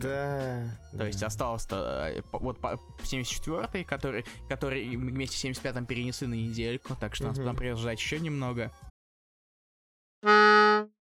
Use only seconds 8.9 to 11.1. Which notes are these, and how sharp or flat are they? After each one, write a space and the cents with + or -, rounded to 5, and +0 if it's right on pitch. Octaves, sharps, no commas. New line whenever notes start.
G#3 +25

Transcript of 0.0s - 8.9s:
Да. То да. есть осталось-то э, вот 74-й, который, который вместе с 75-м перенесли на недельку, так что угу. нас придется ждать еще немного.